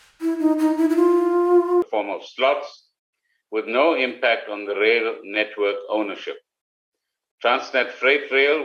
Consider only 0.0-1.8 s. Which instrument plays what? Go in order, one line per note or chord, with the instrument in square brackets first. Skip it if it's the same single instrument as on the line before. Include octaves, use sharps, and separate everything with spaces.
[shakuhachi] E4
D#4
D#4
E4
E4
F4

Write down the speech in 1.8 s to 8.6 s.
form of slots with no impact on the rail network ownership. Transnet Freight Rail